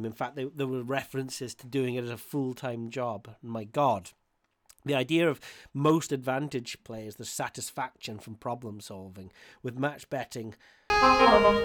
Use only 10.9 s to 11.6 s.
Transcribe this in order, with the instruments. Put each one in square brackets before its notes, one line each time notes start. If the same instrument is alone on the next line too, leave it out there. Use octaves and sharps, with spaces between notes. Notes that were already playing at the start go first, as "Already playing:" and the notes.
Already playing: [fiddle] G#4
[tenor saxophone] C4
[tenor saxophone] C4 [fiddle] A#4
[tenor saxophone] A#3
G#3
G#3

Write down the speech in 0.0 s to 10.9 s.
In fact, they, there were references to doing it as a full time job. My God the idea of most advantage players, the satisfaction from problem solving with match betting,